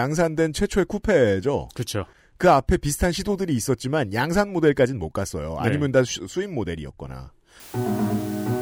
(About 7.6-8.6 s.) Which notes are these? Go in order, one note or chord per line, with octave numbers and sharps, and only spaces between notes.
B2
G#2
G#2
G#2
B2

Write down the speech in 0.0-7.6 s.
양산된 최초의 쿠페죠. 그쵸. 그 앞에 비슷한 시도들이 있었지만 양산 모델까지는 못 갔어요. 네. 아니면 다 수- 수입 모델이었거나.